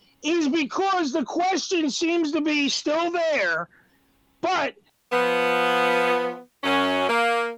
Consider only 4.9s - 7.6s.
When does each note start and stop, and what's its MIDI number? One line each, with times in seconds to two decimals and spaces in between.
5.12 6.38 53
5.12 6.38 59
6.63 7.06 42
6.63 7.06 61
7.07 7.48 58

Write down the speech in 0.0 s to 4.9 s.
is because the question seems to be still there, but